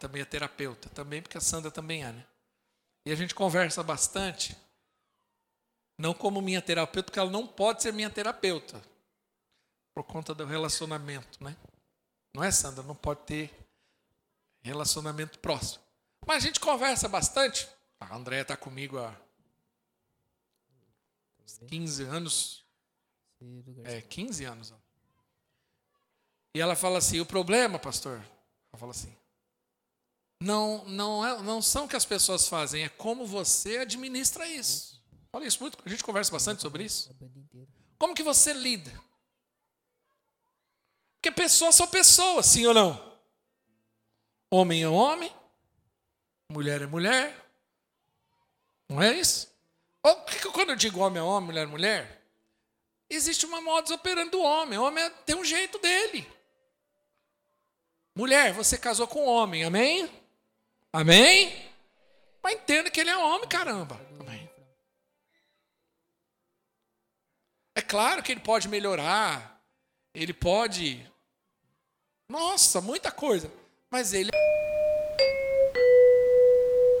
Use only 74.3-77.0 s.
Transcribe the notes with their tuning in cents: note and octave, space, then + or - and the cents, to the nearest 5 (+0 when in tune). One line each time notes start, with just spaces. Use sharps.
D#5 -45
C#5 -40
B4 +5